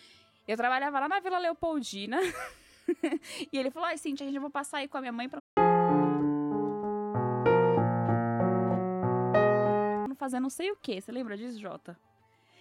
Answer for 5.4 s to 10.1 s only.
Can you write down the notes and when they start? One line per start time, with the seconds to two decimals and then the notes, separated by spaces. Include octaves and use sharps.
5.57 F3 G#4
5.89 D3
6.20 D3
6.51 G#3
6.83 G#3
7.14 B2
7.46 F3 A#4
7.77 A#2
8.08 A#2
8.40 F#3
8.71 F#3
9.03 B2
9.34 G#3 D#5
9.66 G#3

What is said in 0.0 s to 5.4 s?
Eu trabalhava lá na Vila Leopoldina. e ele falou: Ai, Cintia, a gente vai passar aí com a minha mãe pra